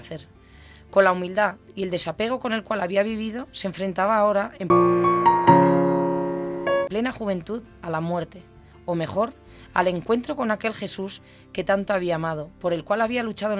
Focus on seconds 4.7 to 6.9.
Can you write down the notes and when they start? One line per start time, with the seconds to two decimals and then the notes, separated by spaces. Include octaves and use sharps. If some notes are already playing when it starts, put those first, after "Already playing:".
Already playing: A#2 F3 C#6 D6
5.04 C#6
5.26 A#5
5.47 C#3 F3 A#5
6.67 C#5